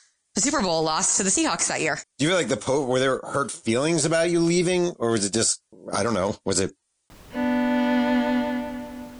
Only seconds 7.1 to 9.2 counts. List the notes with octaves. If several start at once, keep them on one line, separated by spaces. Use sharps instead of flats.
B3 D4